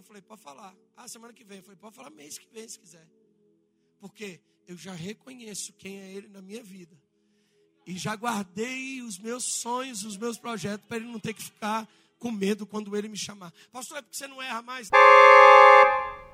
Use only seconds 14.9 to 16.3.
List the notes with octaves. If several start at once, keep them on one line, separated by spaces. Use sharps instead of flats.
G#4 C5 C#5 G#5 A5 D6